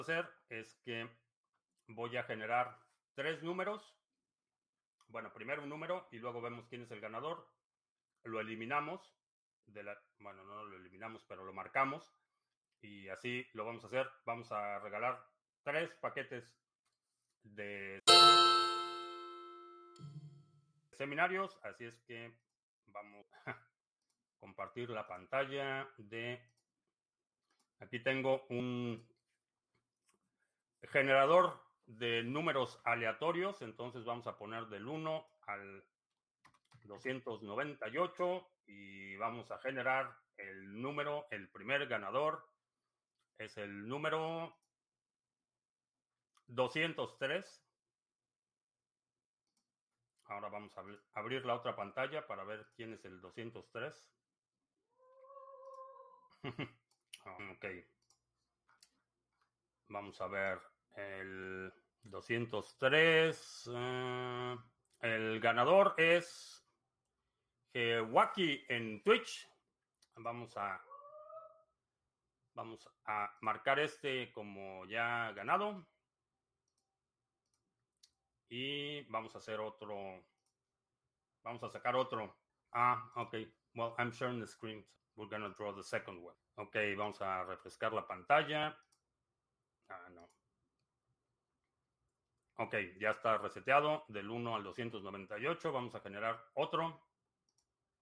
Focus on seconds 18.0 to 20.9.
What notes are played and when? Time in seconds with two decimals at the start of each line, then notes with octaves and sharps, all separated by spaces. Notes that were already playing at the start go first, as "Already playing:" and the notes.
18.08 F4 A4 C5